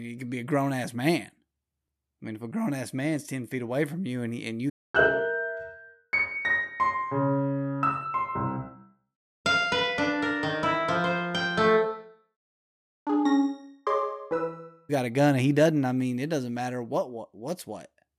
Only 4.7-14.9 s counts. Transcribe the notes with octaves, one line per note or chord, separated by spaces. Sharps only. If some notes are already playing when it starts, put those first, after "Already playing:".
A#4 E5 F#6 G6
C#7
A#6
C6
C#3
E6
C6
C2
F5
B4
D4
A#4
D#3
E4
F3
C5
G5
A3
D4 G#4
C#4 A#6
G#4 C#5 D#5 C6 D6
E3 B4 E6